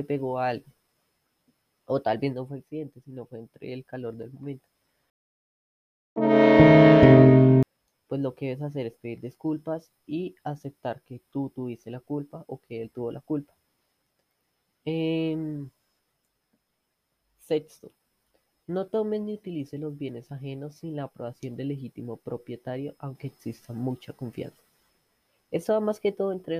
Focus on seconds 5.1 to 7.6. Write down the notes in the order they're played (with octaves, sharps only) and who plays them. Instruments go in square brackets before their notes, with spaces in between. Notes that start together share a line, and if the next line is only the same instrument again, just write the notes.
[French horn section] C#3 A3 D#4
[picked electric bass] D#3
C3